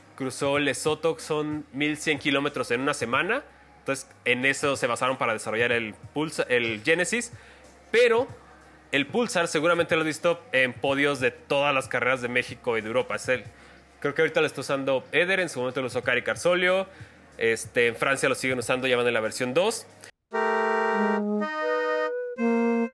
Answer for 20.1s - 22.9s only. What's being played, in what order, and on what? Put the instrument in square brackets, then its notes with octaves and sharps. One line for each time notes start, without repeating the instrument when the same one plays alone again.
[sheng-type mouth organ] A3 G4 A#4
[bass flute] G#3
[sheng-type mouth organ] D#4 D#5
[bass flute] B4
[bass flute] A#3 [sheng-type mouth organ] C5